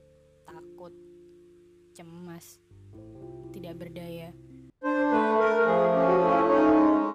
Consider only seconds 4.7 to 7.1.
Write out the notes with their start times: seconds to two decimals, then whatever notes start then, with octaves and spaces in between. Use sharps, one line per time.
4.84 D4 C5
5.11 A3 B4
5.38 A3 A#4
5.65 F3 G#4
5.93 C#4 G4
6.07 F#4
6.20 A3 E4
6.29 F4
6.33 E4
6.47 C#4 D#4
6.74 G#3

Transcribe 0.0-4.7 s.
takut, cemas, tidak berdaya,